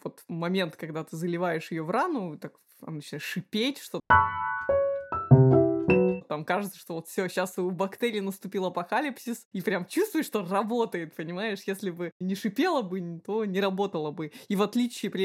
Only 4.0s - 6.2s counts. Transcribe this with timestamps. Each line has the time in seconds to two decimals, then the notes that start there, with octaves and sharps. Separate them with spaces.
4.10 A5 B5 C#6 E6 F#6
4.69 C#5
5.12 E6
5.31 C3
5.51 E4 G4 E5
5.88 F#3 B4 E7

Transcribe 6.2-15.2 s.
там кажется, что вот все, сейчас у бактерий наступил апокалипсис, и прям чувствуешь, что работает, понимаешь? Если бы не шипела бы, то не работала бы. И в отличие при